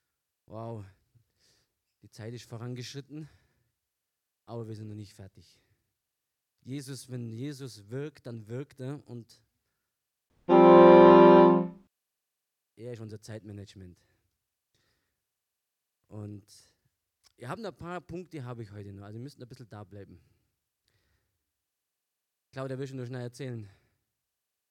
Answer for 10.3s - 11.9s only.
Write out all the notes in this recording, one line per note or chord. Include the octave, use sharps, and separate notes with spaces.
F3 G3 C4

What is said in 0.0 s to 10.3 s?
Wow, die Zeit ist vorangeschritten, aber wir sind noch nicht fertig. Jesus, wenn Jesus wirkt, dann wirkt er und